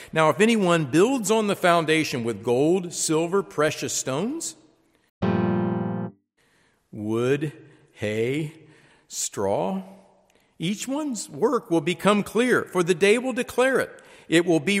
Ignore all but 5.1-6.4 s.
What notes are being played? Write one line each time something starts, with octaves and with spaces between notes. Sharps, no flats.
G2 A#2 F3 G3 A3